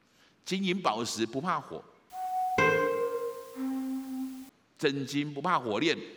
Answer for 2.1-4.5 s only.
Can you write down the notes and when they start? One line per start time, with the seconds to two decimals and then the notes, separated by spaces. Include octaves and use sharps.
2.11 F#5
2.58 A#4 C5
3.56 C4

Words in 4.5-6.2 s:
真金不怕火炼，